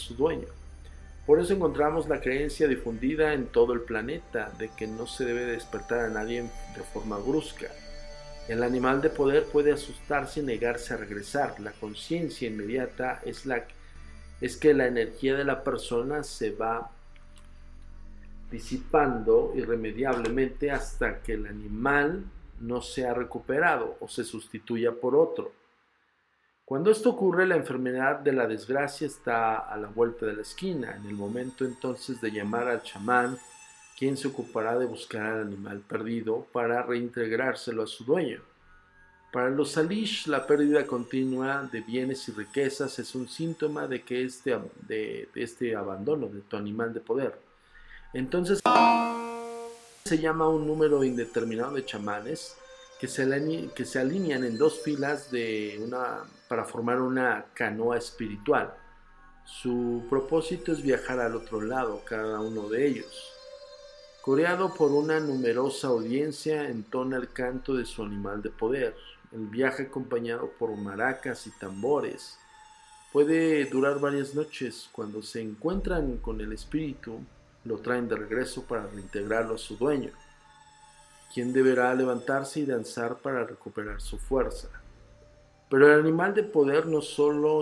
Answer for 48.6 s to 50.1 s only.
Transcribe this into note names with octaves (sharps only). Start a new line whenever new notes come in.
B3
A#3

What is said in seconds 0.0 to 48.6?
su dueño. Por eso encontramos la creencia difundida en todo el planeta de que no se debe despertar a nadie de forma brusca, el animal de poder puede asustarse y negarse a regresar. La conciencia inmediata es, la, es que la energía de la persona se va disipando irremediablemente hasta que el animal no sea recuperado o se sustituya por otro. Cuando esto ocurre, la enfermedad de la desgracia está a la vuelta de la esquina. En el momento entonces de llamar al chamán, quien se ocupará de buscar al animal perdido para reintegrárselo a su dueño. Para los Salish, la pérdida continua de bienes y riquezas es un síntoma de que este, de, este abandono de tu animal de poder. Entonces